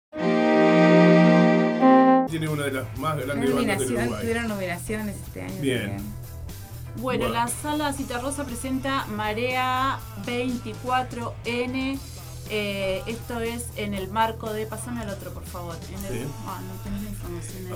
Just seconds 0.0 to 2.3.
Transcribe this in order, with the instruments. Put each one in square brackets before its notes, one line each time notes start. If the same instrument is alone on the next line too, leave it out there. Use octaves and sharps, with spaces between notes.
[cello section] F3 A#3 G4 [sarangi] D#4
[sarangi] C4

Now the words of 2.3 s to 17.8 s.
tiene una de las más grandes bandas del Uruguay. tuvieron nominaciones este año. Bien. también. Bueno, la sala Citarrosa presenta Marea 24N. eh, esto es en el marco de. Pasame al otro, por favor. En el, Sí. ah, no tenés la información ahí. A